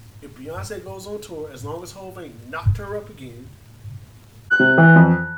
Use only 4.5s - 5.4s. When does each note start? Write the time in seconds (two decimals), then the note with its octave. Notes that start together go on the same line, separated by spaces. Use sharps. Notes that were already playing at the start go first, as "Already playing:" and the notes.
Already playing: F#6
4.60 C3
4.78 E3
4.96 F2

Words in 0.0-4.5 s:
if Beyonce goes on tour, as long as Hov ain't knocked her up again,